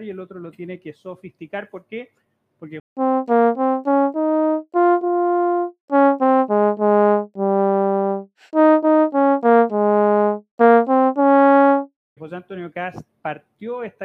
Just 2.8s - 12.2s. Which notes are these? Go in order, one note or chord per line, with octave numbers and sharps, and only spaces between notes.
C4
A#3
C4
C#4
D#4
F4
F4
C#4
C4
G#3
G#3
G3
D#4
D#4
C#4
A#3
G#3
A#3
C4
C#4